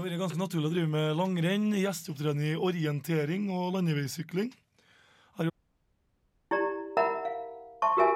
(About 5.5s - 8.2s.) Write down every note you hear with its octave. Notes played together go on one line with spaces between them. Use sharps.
E4 G4 D5 A#5
A#4 D#5 E5 F#5 A#5 B5
F5
C5 E5 A5 C6 C#6
F#4 G4 A#4 B4 E5 G#5